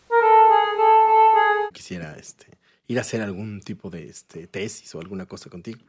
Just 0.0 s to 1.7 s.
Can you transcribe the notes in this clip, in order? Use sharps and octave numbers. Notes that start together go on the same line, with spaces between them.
A#4
A4
G#4
A4
A4
G#4